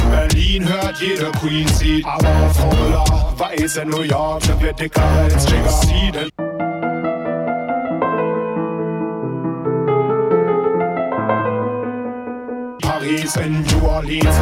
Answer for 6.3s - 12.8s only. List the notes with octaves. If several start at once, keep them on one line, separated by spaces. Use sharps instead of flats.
E3 D5
E3 F5
B3 F5
E3 E5
B3 D5
B3 F5
C4 F5
E5
E3
C5
A3
B4
A3
E3
A3
E3
C3
E3
C3 A4
C3 G#4
G#3 A4
F3 A4
C4 G#4
A4
F3
F5
C4 E5
C5
A2
C5
A2
B4
B3
B3
B3
B3
B3